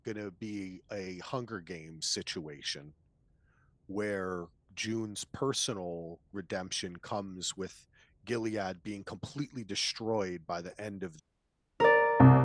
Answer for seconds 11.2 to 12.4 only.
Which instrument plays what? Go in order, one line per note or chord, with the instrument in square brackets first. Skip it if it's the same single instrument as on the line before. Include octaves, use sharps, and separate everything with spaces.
[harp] A#4 D5
[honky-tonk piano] C2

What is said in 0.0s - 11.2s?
going to be a Hunger Games situation where June's personal redemption comes with Gilead being completely destroyed by the end of